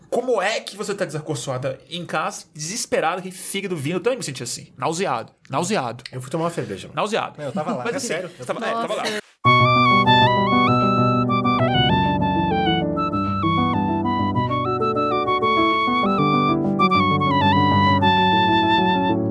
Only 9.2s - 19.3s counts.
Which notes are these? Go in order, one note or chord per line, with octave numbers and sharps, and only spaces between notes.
B2 C#6
B2
D6
B3
C#6
G3
B2 A5
B2
B5
G3
C#6
B3
B2 E6
G3
B2
B3
G3 D6
B3 D6
B2 E5
G5
C#2 F#5
F#2 A5
D4
F#2 A5
E3
A3 G5
E3 F#5
D4
D4 E6
G2 E6
G2
E3 C#6
B3
G2 A5
E4
B3 B5
G2
B2 B5
D4 C#6
F#4 E6
A3 E6
D4 E6
F#4 D6
F#4 C#6
A3 C#6
E4
E4
B3
G3 E6
D3 D6
B3
E4
G3
F#3 D6
G2 D6
C#6
D3
C#6
C#4 B5
G2 A5
D3 B5
G2
C#4
F#3 A5
F#3
A2
E4
E4
F#3
C#4
A2